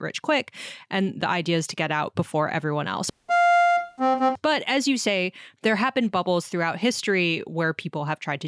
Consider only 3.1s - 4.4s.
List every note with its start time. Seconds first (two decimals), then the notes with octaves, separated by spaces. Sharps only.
3.30 F5
4.00 C4
4.20 C4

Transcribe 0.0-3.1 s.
rich quick and the idea is to get out before everyone else.